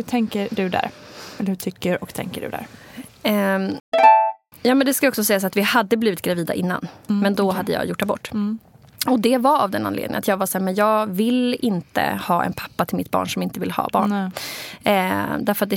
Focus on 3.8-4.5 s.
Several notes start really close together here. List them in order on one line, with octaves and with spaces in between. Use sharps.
E5 G5 A5